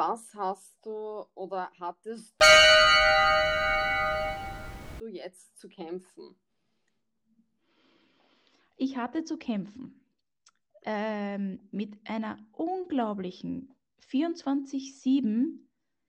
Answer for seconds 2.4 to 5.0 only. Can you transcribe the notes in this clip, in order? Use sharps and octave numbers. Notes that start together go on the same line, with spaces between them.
D#5 G5 F6 F#6 B6 C#7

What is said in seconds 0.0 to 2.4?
was hast du oder hattest